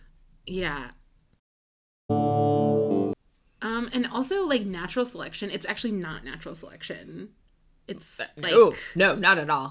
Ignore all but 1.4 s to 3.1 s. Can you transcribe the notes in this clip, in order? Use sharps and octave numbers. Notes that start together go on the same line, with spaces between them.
A2 D3
G2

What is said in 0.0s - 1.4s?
yeah.